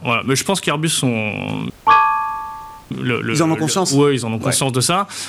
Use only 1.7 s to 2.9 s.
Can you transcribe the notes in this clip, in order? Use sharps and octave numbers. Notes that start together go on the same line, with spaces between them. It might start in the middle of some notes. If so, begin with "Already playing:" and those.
A5 C#6 D6 G#6 D#7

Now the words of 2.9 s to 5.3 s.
ils en ont conscience Oui, ils en ont conscience de ça.